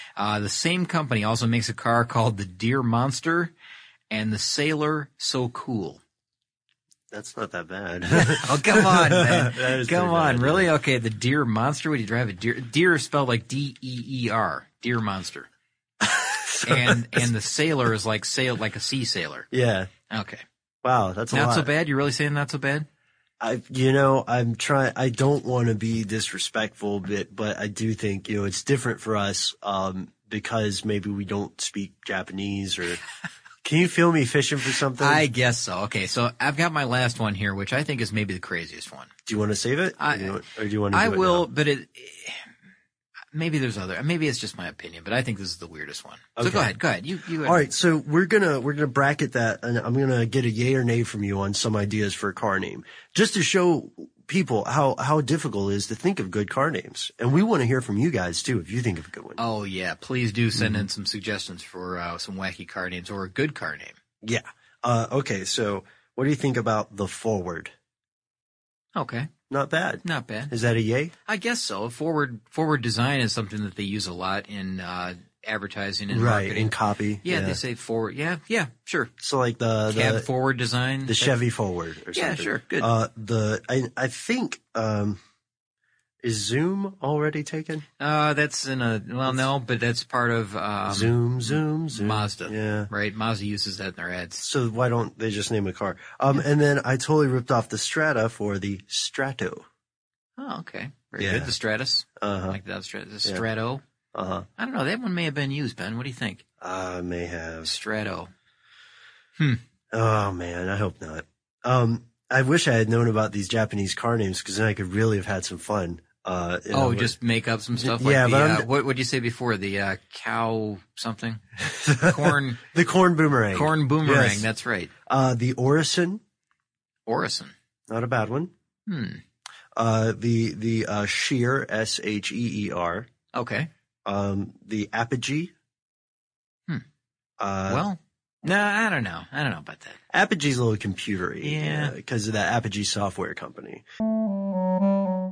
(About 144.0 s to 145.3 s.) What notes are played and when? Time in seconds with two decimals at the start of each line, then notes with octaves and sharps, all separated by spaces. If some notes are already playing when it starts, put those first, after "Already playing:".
Already playing: A3
144.27 G3
144.53 F#3
144.80 G3
145.06 F#3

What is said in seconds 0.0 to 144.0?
Uh, the same company also makes a car called the Deer Monster and the Sailor So Cool. That's not that bad. Oh, come on, man. Come on. bad, Really? Okay. The Deer Monster. Would you drive a deer? Deer is spelled like D-E-E-R. Deer Monster. and, and the sailor is like sail, like a sea sailor. yeah. Okay. Wow, that's a Not lot. so bad. You're really saying not so bad? I, you know, I'm trying. I don't want to be disrespectful, but but I do think you know it's different for us um, because maybe we don't speak Japanese or. Can you feel me fishing for something? I guess so. Okay, so I've got my last one here, which I think is maybe the craziest one. do you want to save it? I- or, do you want, or do you want to? I do it will, but it maybe there's other. Maybe it's just my opinion, but I think this is the weirdest one. So go ahead, go ahead. You you. All right, so we're gonna we're gonna bracket that, and I'm gonna get a yay or nay from you on some ideas for a car name, just to show people how how difficult it is to think of good car names, and we want to hear from you guys too if you think of a good one. Oh yeah, please do send Mm-hmm. in some suggestions for uh, some wacky car names or a good car name. Yeah. Uh, okay, so what do you think about the forward? Okay, Not bad. not bad. Is that a yay? I guess so. Forward forward design is something that they use a lot in uh, advertising and right marketing. in copy. yeah, they say forward. Yeah, yeah, sure. so like the Cab the, forward design. the Chevy forward or Yeah, sure, good. Uh, the I I think um, is Zoom already taken? Uh, that's in a well, no, but that's part of um, Zoom, Zoom, Zoom. Mazda. Yeah. right. Mazda uses that in their ads. So why don't they just name a car? Um, and then I totally ripped off the Strata for the Strato. Oh, okay, very Yeah. good. The Stratus, Uh-huh. like that. The Strato. Uh huh. I don't know. That one may have been used, Ben. What do you think? I may have. Strato. Hmm. Oh man, I hope not. Um, I wish I had known about these Japanese car names because then I could really have had some fun. Uh, Oh, know, just make up some stuff. Yeah, like but the, I'm- uh, what would you say before the uh, cow something? corn the corn boomerang. corn boomerang. Yes. That's right. Uh, the Orison, Orison. not a bad one. Hmm. Uh, the the uh, Sheer, S H E E R. Okay. Um, the Apogee. Hmm. Uh, well, no, I don't know. I don't know about that. Apogee's a little computery. Yeah. Because of that Apogee software company.